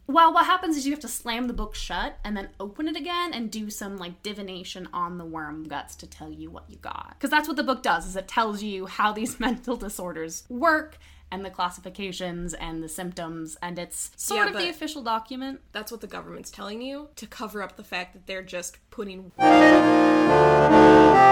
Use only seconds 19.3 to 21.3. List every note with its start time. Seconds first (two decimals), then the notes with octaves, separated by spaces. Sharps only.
19.39 A#2 F3 A#3 D#4 G5
19.50 F5
19.60 D#5
19.71 F4
19.82 A#2 F3 A#3 D#4
20.26 D2 D3 F3 A3 D4
20.68 D2 D3 F3 A3 D4 D#4
21.12 C3 F3 C4 G4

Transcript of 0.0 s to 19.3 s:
Well, what happens is you have to slam the book shut and then open it again and do some like divination on the worm guts to tell you what you got. Because that's what the book does is it tells you how these mental disorders work and the classifications and the symptoms and it's sort Yeah, of the official document. That's what the government's telling you to cover up the fact that they're just putting